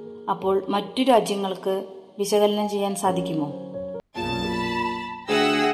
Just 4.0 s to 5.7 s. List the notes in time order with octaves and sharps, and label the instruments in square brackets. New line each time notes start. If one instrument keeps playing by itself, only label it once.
[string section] B1 F#2 C#3 [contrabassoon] A#2 [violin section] A5
[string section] B5
[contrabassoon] D2 [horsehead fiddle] G#4 [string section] E5 G5 A#6 [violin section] F#5 E6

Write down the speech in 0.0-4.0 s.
അപ്പോൾ മറ്റു രാജ്യങ്ങൾക്ക് വിശകലനം ചെയ്യാൻ സാധിക്കുമോ?